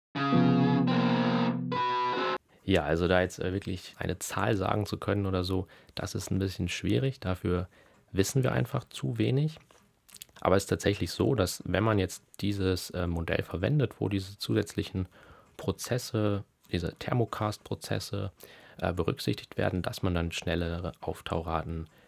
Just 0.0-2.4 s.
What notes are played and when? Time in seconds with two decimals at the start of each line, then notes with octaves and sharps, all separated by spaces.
0.16 C#3
0.32 C3 F3 B3
0.88 A#3 C4
1.72 F#4 B4
2.13 C4 F#4